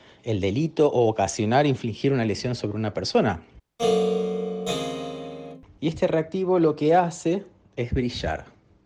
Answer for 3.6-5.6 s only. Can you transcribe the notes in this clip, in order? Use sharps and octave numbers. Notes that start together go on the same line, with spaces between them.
F#2 D3 F3 A#3
D#2 C#3 F3 G#3 C4 D#5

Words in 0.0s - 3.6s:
el delito o ocasionar, infligir una lesión sobre una persona.